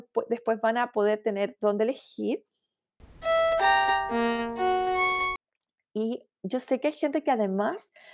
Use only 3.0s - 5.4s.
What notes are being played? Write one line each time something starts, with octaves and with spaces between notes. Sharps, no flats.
E5
G4 A#5
A#3
F#4
C#6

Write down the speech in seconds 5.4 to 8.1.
Y yo sé que hay gente que además